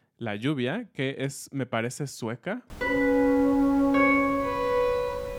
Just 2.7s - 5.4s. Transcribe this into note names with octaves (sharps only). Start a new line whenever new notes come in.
C#4 B4
C#5
B4